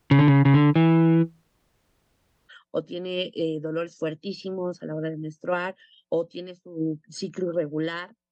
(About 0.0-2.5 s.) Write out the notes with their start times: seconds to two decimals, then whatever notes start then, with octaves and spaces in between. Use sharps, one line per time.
0.11 C#3
0.19 D3
0.28 C#3
0.45 C#3
0.54 D3
0.75 E3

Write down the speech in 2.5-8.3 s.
o tiene eh, dolores fuertísimos a la hora de menstruar o tiene su ciclo irregular